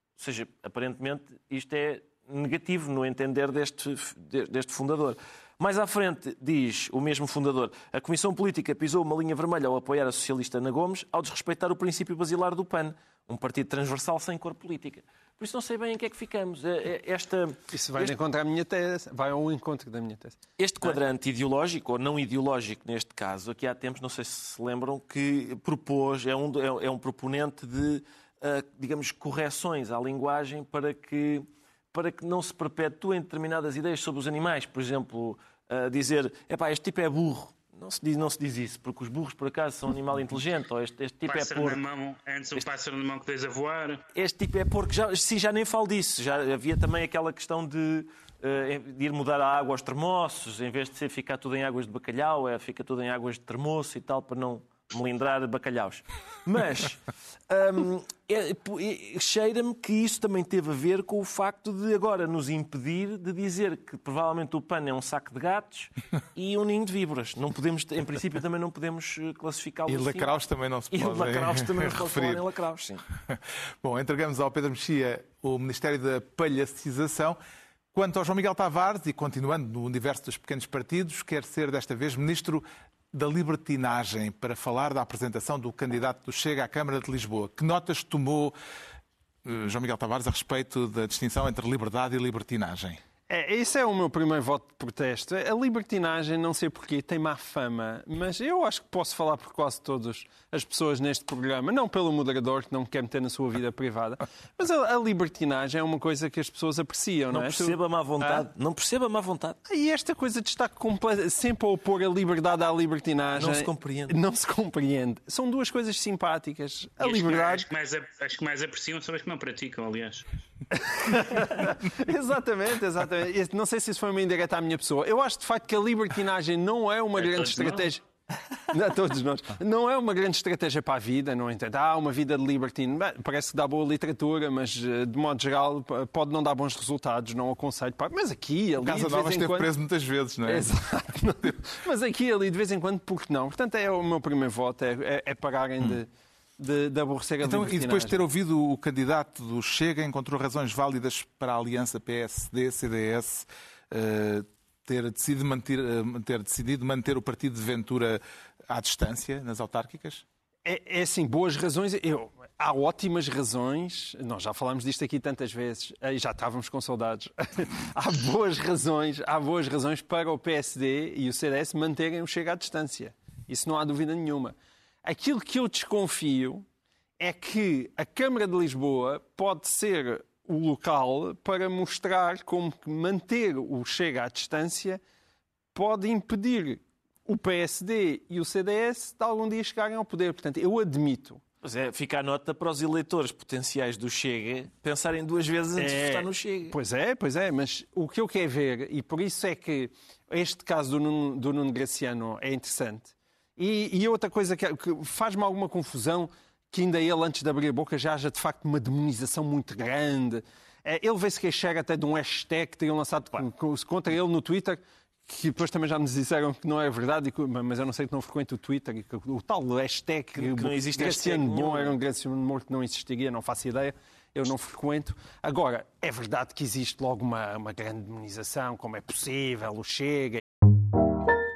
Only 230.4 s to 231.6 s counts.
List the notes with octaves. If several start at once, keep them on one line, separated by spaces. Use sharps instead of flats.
G#2
D#2 G3 E5
A#4 A#5 A6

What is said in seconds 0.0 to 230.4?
seja, aparentemente isto é negativo no entender deste, deste fundador. Mais à frente, diz o mesmo fundador, a Comissão Política pisou uma linha vermelha ao apoiar a socialista Ana Gomes ao desrespeitar o princípio basilar do PAN, um partido transversal sem cor política. Por isso não sei bem em que é que ficamos. É, é, esta, isso vai este, encontro à minha tese, vai ao encontro da minha tese. Este quadrante ideológico, ou não ideológico neste caso, aqui há tempos, não sei se se lembram, que propôs, é um, é um proponente de, uh, digamos, correções à linguagem para que para que não se perpetuem determinadas ideias sobre os animais. Por exemplo, dizer, epá, este tipo é burro. Não se, diz, não se diz isso, porque os burros, por acaso, são um animal inteligente, ou este, este tipo é pássaro é porco. Na mão, antes um pássaro na mão que deixa voar. Este tipo é porco. Já, sim, já nem falo disso. Já havia também aquela questão de, uh, de ir mudar a água aos termossos, em vez de ser ficar tudo em águas de bacalhau, é fica tudo em águas de termoço e tal, para não melindrar bacalhaus. Mas um, é, é, cheira-me que isso também teve a ver com o facto de agora nos impedir de dizer que provavelmente o pano é um saco de gatos e um ninho de víboras. Não podemos, em princípio, também não podemos eh, classificá-lo E assim. lacraus também não se pode E lacraus também não se pode falar em lacraus, sim. Bom, entregamos ao Pedro Mexia o Ministério da Palhacização. Quanto ao João Miguel Tavares, e continuando no universo dos pequenos partidos, quer ser desta vez Ministro da libertinagem para falar da apresentação do candidato do Chega à Câmara de Lisboa. Que notas tomou eh, João Miguel Tavares a respeito da distinção entre liberdade e libertinagem? É, esse é o meu primeiro voto de protesto. A libertinagem, não sei porquê, tem má fama, mas eu acho que posso falar por quase todas as pessoas neste programa, não pelo moderador, que não quer meter na sua vida privada, mas a, a libertinagem é uma coisa que as pessoas apreciam, não, não é? Perceba a má vontade. Ah? Não perceba a má vontade. E esta coisa de estar sempre a opor a liberdade à libertinagem... Não se compreende. Não se compreende. São duas coisas simpáticas. A e liberdade... As que, mais, as que mais apreciam são as que não praticam, aliás. exatamente, exatamente. Não sei se isso foi uma indireta à minha pessoa. Eu acho de facto que a libertinagem não é uma é grande estratégia. Não, todos nós. Não é uma grande estratégia para a vida, não entendo. Ah, uma vida de libertino. Bem, parece que dá boa literatura, mas eh, de modo geral pode não dar bons resultados, não aconselho. Mas aqui, ali. Casa de Nova esteve quando... preso muitas vezes, não é? Exato. mas aqui, ali, de vez em quando, por que não? Portanto, é o meu primeiro voto, é, é, é pararem hum. de de, de aborrecer a então, E depois de ter ouvido o candidato do Chega, encontrou razões válidas para a aliança PSD-CDS uh, ter, decidido manter, uh, ter decidido manter o partido de Ventura à distância nas autárquicas? É, é assim, boas razões. Eu, há ótimas razões. Nós já falámos disto aqui tantas vezes e já estávamos com saudades. há boas razões, há boas razões para o PSD e o CDS manterem o Chega à distância. Isso não há dúvida nenhuma. Aquilo que eu desconfio é que a Câmara de Lisboa pode ser o local para mostrar como manter o Chega à distância pode impedir o PSD e o CDS de algum dia chegarem ao poder. Portanto, eu admito. Mas é, fica a nota para os eleitores potenciais do Chega pensarem duas vezes antes é, de votar no Chega. Pois é, pois é, mas o que eu quero ver, e por isso é que este caso do Nuno, do Nuno Graciano é interessante, e, e outra coisa que, que faz-me alguma confusão, que ainda ele, antes de abrir a boca, já haja de facto uma demonização muito grande. É, ele veio-se queixar até de um hashtag que teriam lançado contra ele no Twitter, que depois também já nos disseram que não é verdade, mas eu não sei que não frequento o Twitter, que o tal hashtag que, que não existe Graciano hashtag bom era um Graciano morto que não existiria, não faço ideia, eu não frequento. Agora, é verdade que existe logo uma, uma grande demonização, como é possível, o Chega,